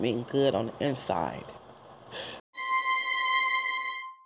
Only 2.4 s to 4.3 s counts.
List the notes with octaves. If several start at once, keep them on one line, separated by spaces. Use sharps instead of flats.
C6 B6 C7